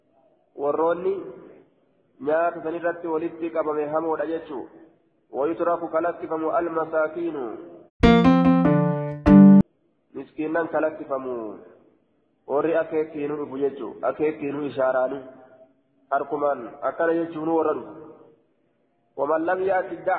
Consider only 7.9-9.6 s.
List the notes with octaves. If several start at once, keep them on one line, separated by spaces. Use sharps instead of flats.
F3 A#3
C4
C4
D3 D4
D3 G3 D4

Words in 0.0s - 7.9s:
warroonni nyaata sanirratti walitti qabame hamoodha jechuu ويترك كلكفم المساكين.